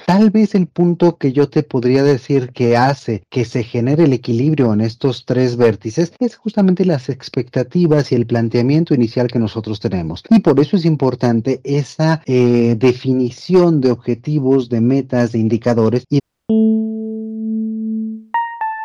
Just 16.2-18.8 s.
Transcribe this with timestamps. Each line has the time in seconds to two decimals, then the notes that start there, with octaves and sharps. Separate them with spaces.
16.49 A3
18.34 A#5
18.61 A5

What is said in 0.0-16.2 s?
Tal vez el punto que yo te podría decir que hace que se genere el equilibrio en estos tres vértices es justamente las expectativas y el planteamiento inicial que nosotros tenemos. Y por eso es importante esa eh, definición de objetivos, de metas, de indicadores y